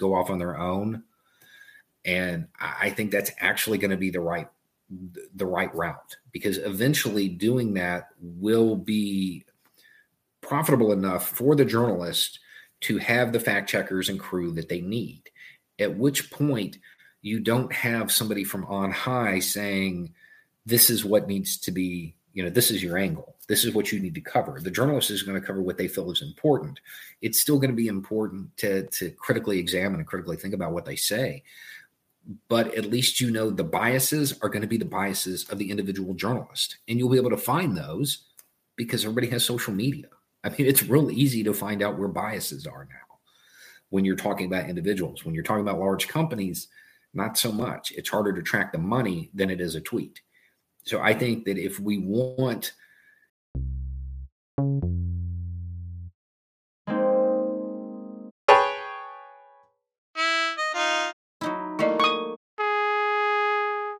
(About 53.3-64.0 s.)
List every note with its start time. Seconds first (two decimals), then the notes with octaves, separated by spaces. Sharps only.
53.55 C2
54.58 C#3
54.82 F2
56.87 G#3 A#3 C4 D#4
58.48 G#4 B4 C#5 G5 A5 B5
60.17 E4
60.58 D#5
60.74 D#4 F4
61.41 F#3 D#4 E4
61.79 A3 A#3 E4 D5 D#5
62.00 C#6 D#6
62.60 G#4